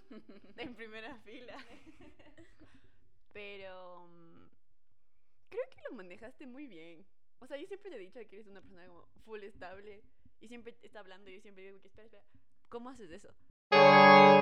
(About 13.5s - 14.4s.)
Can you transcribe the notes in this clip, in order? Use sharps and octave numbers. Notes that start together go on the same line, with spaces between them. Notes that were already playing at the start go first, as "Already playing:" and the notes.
D3 G3 G#4 C#5